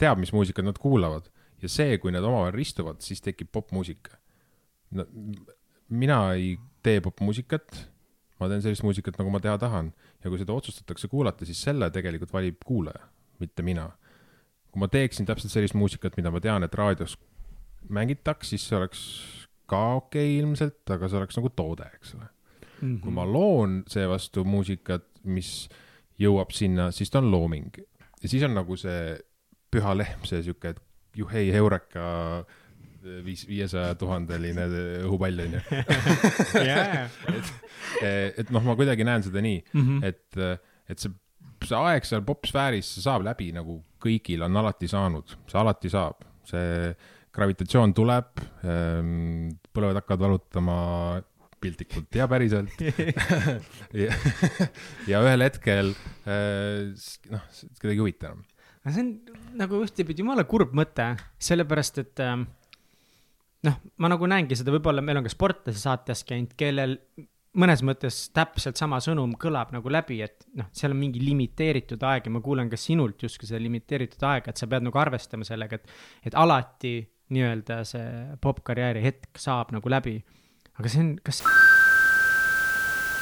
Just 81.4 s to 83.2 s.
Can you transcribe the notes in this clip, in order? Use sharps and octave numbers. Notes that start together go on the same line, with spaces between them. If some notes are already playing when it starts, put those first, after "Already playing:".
E6 G6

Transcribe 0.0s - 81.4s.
teab, mis muusikat nad kuulavad ja see, kui nad omavahel ristuvad, siis tekib popmuusika no, mina ei tee popmuusikat, ma teen sellist muusikat, nagu ma teha tahan ja kui seda otsustatakse kuulata, siis selle tegelikult valib kuulaja, mitte mina. kui ma teeksin täpselt sellist muusikat, mida ma tean, et raadios mängitaks, siis see oleks ka okei okay, ilmselt, aga see oleks nagu toode, eks ole. kui ma loon seevastu muusikat, mis jõuab sinna, siis ta on looming ja siis on nagu see püha lehm, see sihuke, et juhei, heureka viis, viiesaja tuhandeline õhupall onju. jaa, et, et noh, ma kuidagi näen seda nii mm. -hmm. et, et see, see aeg seal popsfääris, see saab läbi nagu kõigil on alati saanud, see alati saab, see gravitatsioon tuleb, põlved hakkavad valutama piltlikult ja päriselt ja, ja ühel hetkel eh, noh, kedagi ei huvita enam. see on nagu ühtepidi jumala kurb mõte, sellepärast et ähm, noh, ma nagu näengi seda, võib-olla meil on ka sportlase saates käinud, kellel mõnes mõttes täpselt sama sõnum kõlab nagu läbi, et noh, seal on mingi limiteeritud aeg ja ma kuulen ka sinult justkui seda limiteeritud aega, et sa pead nagu arvestama sellega, et, et alati nii-öelda see popkarjääri hetk saab nagu läbi. aga see on, kas